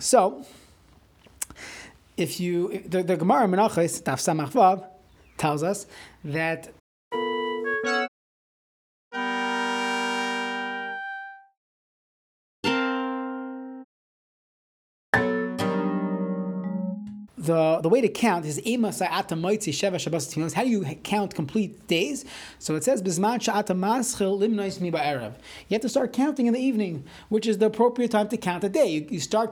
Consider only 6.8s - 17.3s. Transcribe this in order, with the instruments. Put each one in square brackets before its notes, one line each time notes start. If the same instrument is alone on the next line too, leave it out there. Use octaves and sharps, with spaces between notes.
[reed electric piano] B3 F4 A#4 [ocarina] A4 [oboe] B5
[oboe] C#5
[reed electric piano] B3 [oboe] C#4 [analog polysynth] C#5 F#5 E6
[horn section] G3 A#4 [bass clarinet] B3 [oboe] G5
[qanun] C4 A#4 F5 A5
[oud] F#3 [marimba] B3 C#5 [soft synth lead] A4 [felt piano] A6
[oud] D#3 G3 D4 [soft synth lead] F#3
[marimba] G#3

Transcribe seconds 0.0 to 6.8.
So if you the, the Gemara Menachos Daf Samach tells us that